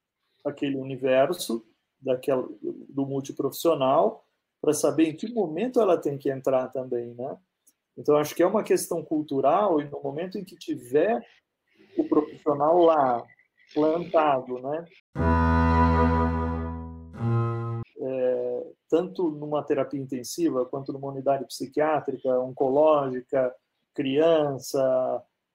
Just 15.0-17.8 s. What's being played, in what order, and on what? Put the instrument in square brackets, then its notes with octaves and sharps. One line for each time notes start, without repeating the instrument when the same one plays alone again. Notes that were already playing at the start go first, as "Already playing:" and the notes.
[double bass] E2 B3
A#2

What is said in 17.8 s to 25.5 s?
é, tanto numa terapia intensiva quanto numa unidade psiquiátrica, oncológica, criança,